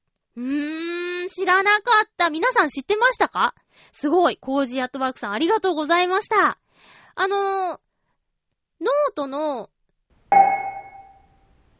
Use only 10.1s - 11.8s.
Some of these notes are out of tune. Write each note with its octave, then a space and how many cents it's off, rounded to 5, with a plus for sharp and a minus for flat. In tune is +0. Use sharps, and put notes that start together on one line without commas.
G5 -10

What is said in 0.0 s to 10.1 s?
うーん、知らなかった。皆さん知ってましたか？すごいコージーアットワークさんありがとうございました。あのー、ノートの